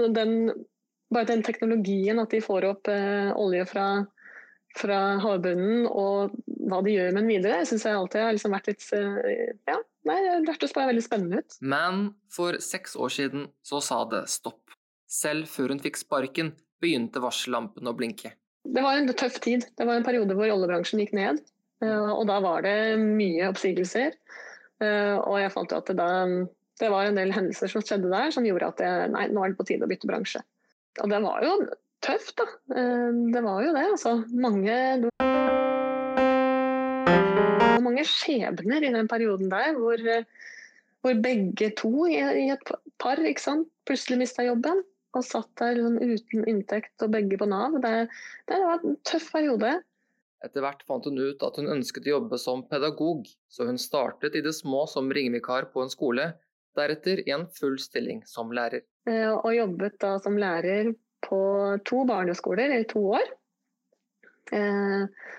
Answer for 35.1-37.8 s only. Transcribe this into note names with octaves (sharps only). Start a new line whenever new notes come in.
C4
D4
C4
C4
F3
G3
G#3
A#3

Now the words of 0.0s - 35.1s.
den, Bare den teknologien, at de får opp eh, olje fra, fra havbunnen og hva de gjør med den videre, syns jeg alltid har liksom vært litt eh, Ja, nei, det hørtes bare veldig spennende ut. Men for seks år siden så sa det stopp. Selv før hun fikk sparken, begynte varsellampene å blinke. Det var en tøff tid. Det var en periode hvor oljebransjen gikk ned. Eh, og da var det mye oppsigelser. Eh, og jeg fant jo at det, da, det var en del hendelser som skjedde der som gjorde at jeg, nei, nå er det på tide å bytte bransje. Og det var jo tøft, da. Eh, det var jo det. Altså, mange, det